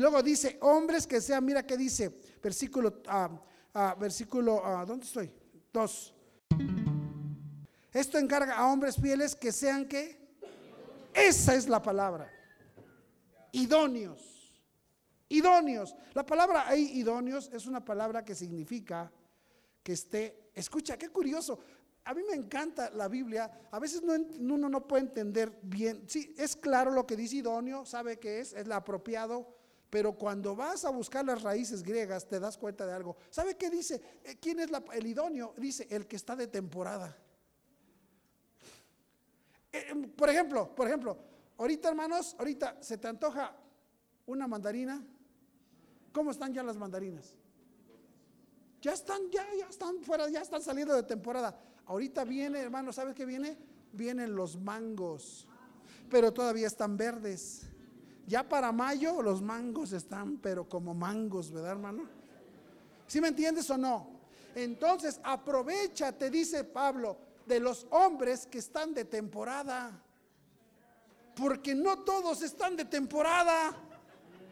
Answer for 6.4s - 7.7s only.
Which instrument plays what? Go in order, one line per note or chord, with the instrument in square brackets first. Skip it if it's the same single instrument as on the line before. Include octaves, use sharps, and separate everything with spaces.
[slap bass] D#3
C#4
F#3
A3
D3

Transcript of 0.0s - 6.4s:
luego dice, hombres que sean, mira que dice, versículo, uh, versículo, uh, ¿dónde estoy? Dos.